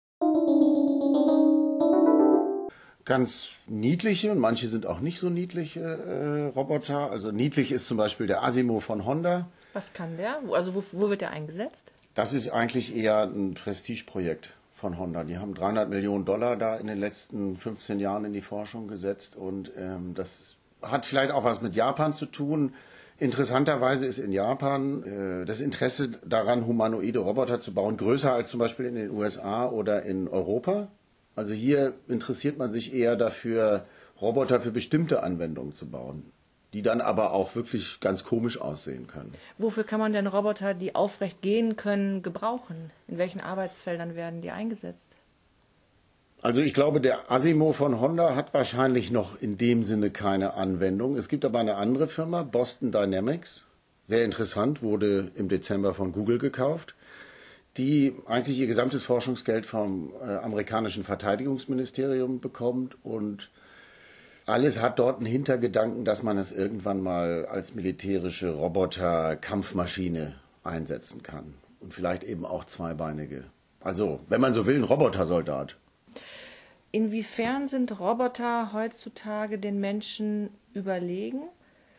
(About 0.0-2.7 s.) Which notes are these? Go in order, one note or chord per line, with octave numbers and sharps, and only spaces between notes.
D#4 F4
D4 E4
C#4 D#4
C4 D4
C#4
C#4
C#4
C4 D4
C#4 D#4
D4 E4
E4 F#4
A4 B4
G4 A4
F4 G4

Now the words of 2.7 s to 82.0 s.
ganz niedliche und manche sind auch nicht so niedliche äh, Roboter. Also niedlich ist zum Beispiel der Asimo von Honda. Was kann der? Also wo, wo wird der eingesetzt? Das ist eigentlich eher ein Prestigeprojekt von Honda. Die haben 300 Millionen Dollar da in den letzten 15 Jahren in die Forschung gesetzt und ähm, das hat vielleicht auch was mit Japan zu tun. Interessanterweise ist in Japan äh, das Interesse daran, humanoide Roboter zu bauen, größer als zum Beispiel in den USA oder in Europa. Also hier interessiert man sich eher dafür, Roboter für bestimmte Anwendungen zu bauen die dann aber auch wirklich ganz komisch aussehen können. Wofür kann man denn Roboter, die aufrecht gehen können, gebrauchen? In welchen Arbeitsfeldern werden die eingesetzt? Also ich glaube, der Asimo von Honda hat wahrscheinlich noch in dem Sinne keine Anwendung. Es gibt aber eine andere Firma, Boston Dynamics, sehr interessant, wurde im Dezember von Google gekauft, die eigentlich ihr gesamtes Forschungsgeld vom äh, amerikanischen Verteidigungsministerium bekommt und alles hat dort einen Hintergedanken, dass man es irgendwann mal als militärische Roboter-Kampfmaschine einsetzen kann. Und vielleicht eben auch zweibeinige. Also, wenn man so will, ein Robotersoldat. Inwiefern sind Roboter heutzutage den Menschen überlegen?